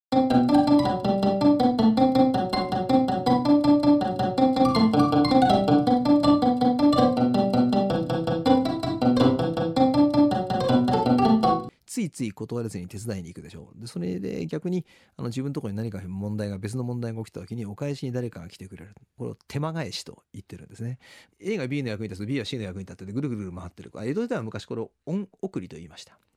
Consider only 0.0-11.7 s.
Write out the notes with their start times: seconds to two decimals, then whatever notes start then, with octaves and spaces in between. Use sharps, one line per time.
0.12 C4
0.30 B2 G5
0.49 D4
0.55 G5
0.67 D4
0.79 B5
0.86 F#3
1.05 G3
1.23 G3
1.41 D4
1.60 B3
1.79 A3
1.97 C4
2.15 C4
2.34 F#3
2.53 F#3 C6
2.72 F#3
2.90 C4
3.08 F#3
3.27 B3 B5
3.45 D4
3.64 D4
3.83 D4
4.01 F#3
4.19 F#3
4.38 C4
4.57 C4
4.65 D6
4.75 A3 C6
4.94 D3
5.00 D6
5.13 D3
5.25 C6
5.31 C4
5.42 F#5
5.50 G3 E5
5.68 D3
5.87 B3
6.06 D4
6.24 D4 D5
6.42 B3
6.61 B3
6.79 D4
6.93 D5
6.98 B3 C5
7.17 B2
7.35 G3
7.54 B2
7.73 G3
7.90 E3
8.10 E3
8.27 E3
8.46 C4 B4
8.66 E4
8.83 E4
9.02 B2
9.17 C5
9.20 C3 B4
9.39 E3
9.57 E3
9.77 C4
9.94 D4
10.14 D4
10.32 F#3
10.50 F#3
10.61 C5
10.69 B2 B4
10.88 F#3
10.93 A4
11.06 B2
11.19 G4
11.25 A3
11.43 E3 F#4